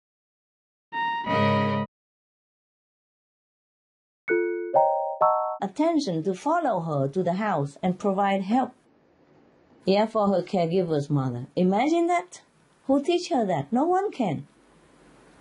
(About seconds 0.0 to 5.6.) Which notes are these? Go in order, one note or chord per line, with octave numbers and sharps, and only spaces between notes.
A#5
G#2 C#3 A#4 D#5 B5
F4 A4 F#6 C#7
C5 C#5 D#5 G5 A#5
D#5 F#5 A5 A#5 C#6 E6